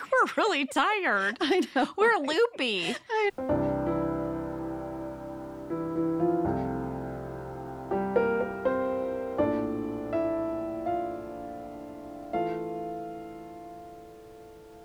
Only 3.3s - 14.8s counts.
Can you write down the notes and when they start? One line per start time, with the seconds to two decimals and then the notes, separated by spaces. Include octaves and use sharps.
3.38 C4
3.49 C2 C3 E3 G3 D4
3.87 E3 E4
5.70 E3 E4
5.96 E3 E4
6.20 F3 F4
6.45 C2 C3 F3 A3
7.91 G3 G4
8.16 A#3 A#4
8.40 A#3 A#4
8.65 C4 C5
9.38 A#1 A2 F3 A3 D4 D5
10.13 E4 E5
10.86 F4 F5
12.33 E3 A3 F4 F5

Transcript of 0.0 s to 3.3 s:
we're really tired. I know. We're loopy. I